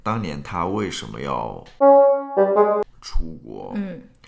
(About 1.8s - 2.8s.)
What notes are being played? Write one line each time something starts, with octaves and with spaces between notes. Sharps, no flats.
C#4
G3
G#3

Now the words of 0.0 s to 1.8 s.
当年他为什么要